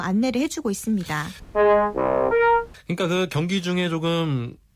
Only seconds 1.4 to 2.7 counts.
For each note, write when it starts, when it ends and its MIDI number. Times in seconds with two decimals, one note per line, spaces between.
1.56 1.85 56
1.94 2.29 36
2.30 2.55 70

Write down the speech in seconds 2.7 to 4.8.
그러니까 그 경기 중에 조금